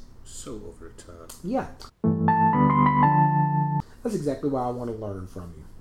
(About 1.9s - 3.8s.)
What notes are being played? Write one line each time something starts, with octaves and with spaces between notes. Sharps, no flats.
G2 E3 A3
A5
D2 D3 G3 B3 B5
C6
B5
D3 F3 A5